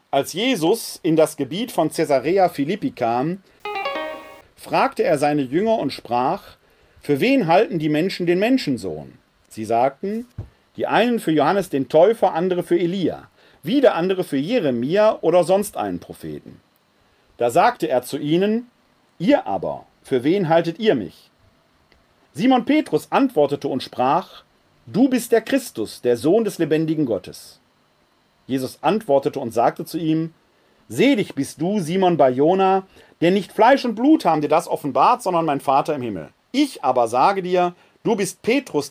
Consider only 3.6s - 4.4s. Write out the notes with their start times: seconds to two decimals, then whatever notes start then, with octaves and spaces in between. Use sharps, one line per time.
3.65 G#4
3.75 G4
3.85 C#5
3.95 D#4